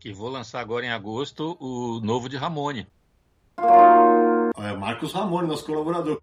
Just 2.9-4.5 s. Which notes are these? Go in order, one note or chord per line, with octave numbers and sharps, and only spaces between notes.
F4
A#3
F#3
F4
D#4